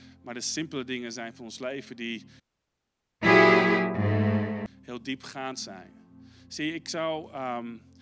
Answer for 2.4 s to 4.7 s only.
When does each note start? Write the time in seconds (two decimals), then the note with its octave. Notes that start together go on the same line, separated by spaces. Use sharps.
3.23 A#2 F#3 E4 G4 G#4
3.96 G#2 A3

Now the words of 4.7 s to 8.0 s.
heel diepgaand zijn. Zie, ik zou ehm,